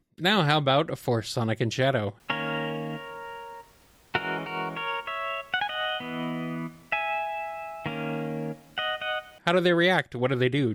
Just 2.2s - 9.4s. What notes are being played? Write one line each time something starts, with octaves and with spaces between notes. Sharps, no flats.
D#3 A#3 C#4 A#4 C#5
E3 G#3 C#4 F#4 A#4
F#4 A#4
A#4 C#5
C#5 E5
F#5
G#5
D#5 F#5
E3 B3
E5 G#5
D#3 A#3 C#4
D#5 F#5
D#5 F#5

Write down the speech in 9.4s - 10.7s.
How do they react? What do they do?